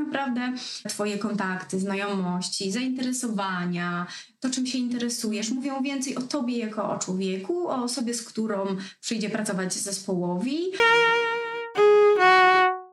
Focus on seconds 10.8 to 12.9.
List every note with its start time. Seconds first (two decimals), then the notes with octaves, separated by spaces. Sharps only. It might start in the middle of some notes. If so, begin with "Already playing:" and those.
Already playing: A#4
11.75 G#4
12.19 F#4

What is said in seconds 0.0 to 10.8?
naprawdę twoje kontakty, znajomości, zainteresowania, to, czym się interesujesz, mówią więcej o tobie jako o człowieku, o osobie, z którą przyjdzie pracować zespołowi,